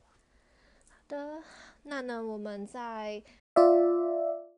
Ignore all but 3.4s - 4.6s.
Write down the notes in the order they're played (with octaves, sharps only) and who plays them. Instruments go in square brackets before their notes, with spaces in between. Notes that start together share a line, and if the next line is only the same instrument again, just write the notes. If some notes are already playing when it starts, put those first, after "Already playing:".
[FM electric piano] F4 D5 E5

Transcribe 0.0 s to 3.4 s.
的那呢？我们在